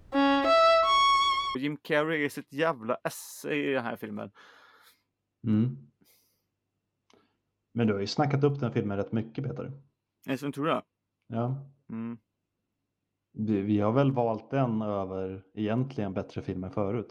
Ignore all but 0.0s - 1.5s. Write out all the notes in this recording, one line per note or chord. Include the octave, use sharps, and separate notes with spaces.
C#4
E5
C#6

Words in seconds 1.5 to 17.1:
Jim Carrey är sitt jävla esse i den här filmen. Mm. Men du har ju snackat upp den filmen rätt mycket Peter. Ace Ventura. Ja. Mm. Vi, vi har väl valt den över egentligen bättre filmer förut.